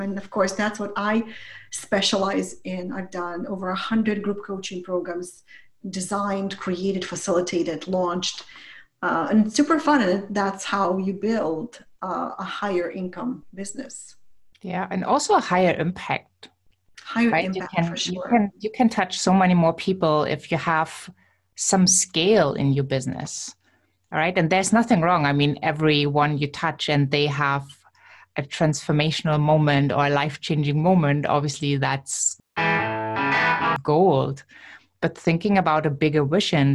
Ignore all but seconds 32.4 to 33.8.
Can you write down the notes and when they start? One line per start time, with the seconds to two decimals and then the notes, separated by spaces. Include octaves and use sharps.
32.57 E3 G3 G#3
32.79 A2
33.16 C#3 G3
33.32 E3 G3 A3 B3 D#4 B4
33.59 C#2 E3 A#3